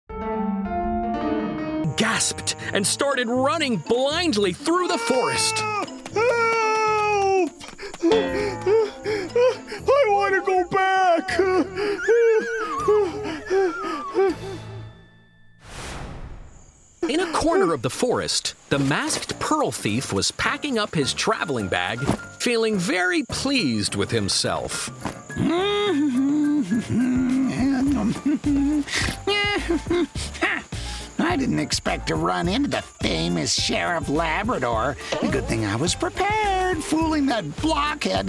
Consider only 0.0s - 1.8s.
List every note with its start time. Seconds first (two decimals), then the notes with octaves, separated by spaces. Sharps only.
0.09 G3 A4
0.21 A3
0.32 G3
0.65 A3 F4
0.84 A3
1.03 A#3
1.14 D4
1.21 A3 D#4
1.39 D#4
1.49 C3
1.58 D#4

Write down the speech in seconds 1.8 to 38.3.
gasped and started running blindly through the forest. Go back. In a corner of the forest, the masked pearl thief was packing up his traveling bag, feeling very pleased with himself. Um, I didn't expect to run into the famous Sheriff Labrador. A good thing I was prepared, fooling that blockhead